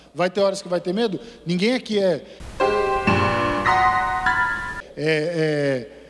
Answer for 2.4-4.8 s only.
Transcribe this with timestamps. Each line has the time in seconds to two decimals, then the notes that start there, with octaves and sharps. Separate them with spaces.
2.60 G#3 G4 C5
3.07 G2 A#2 E7
3.65 F#5 A#5 C6 D#6 A#6 B6
4.26 B5 F6 G#6 A6